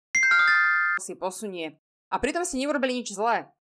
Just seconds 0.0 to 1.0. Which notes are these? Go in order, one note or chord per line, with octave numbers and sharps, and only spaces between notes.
C7
G6
F6
D#6
A6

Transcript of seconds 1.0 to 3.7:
si posunie. A pritom ste neurobili nič zlé.